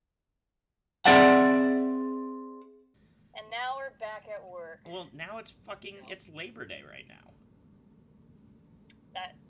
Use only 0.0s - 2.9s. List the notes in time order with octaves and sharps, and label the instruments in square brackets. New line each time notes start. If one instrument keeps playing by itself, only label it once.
[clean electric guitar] C4 G#4 D5 E5 F#5